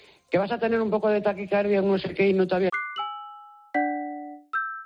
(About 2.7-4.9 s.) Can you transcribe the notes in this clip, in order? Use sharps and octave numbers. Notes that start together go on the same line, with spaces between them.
D6 F#6 C7
G#5 E6 F#7
D4 D5 F#5 B6
E6 G6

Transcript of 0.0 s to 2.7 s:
¿Que vas a tener un poco de taquicardia, no sé qué, y no te había